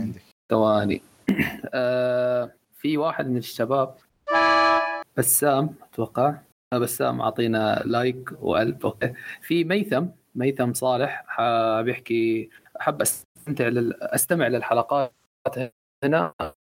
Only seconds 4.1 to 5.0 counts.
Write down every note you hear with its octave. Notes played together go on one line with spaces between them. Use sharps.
E4 D5 G#5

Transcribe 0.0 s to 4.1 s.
عندك. ثواني. آه في واحد من الشباب